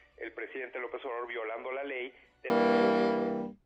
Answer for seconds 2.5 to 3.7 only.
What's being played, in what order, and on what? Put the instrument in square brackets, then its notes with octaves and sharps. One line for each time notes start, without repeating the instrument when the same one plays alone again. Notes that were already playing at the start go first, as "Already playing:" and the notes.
Already playing: [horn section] G2 E3 G3 A#3